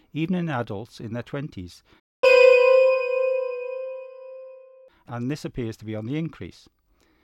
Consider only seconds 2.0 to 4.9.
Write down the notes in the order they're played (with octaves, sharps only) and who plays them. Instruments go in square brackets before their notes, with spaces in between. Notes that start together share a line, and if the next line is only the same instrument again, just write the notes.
[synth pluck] B4 C5 D#7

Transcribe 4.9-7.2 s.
and this appears to be on the increase.